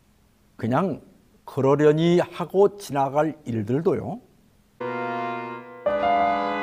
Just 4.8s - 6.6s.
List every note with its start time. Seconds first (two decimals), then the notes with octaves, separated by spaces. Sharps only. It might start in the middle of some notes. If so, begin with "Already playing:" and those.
Already playing: B2 A#3 F4 B4
5.86 G#3 D4 G#4 B4 D5
6.03 F5
6.20 F5